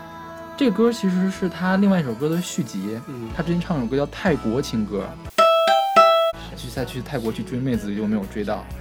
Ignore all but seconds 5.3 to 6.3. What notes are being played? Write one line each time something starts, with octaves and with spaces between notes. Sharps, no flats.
E5
G5
E5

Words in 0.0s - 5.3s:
这个歌其实是他另外一首歌的续集。嗯他之前唱了首歌叫《泰国情歌》，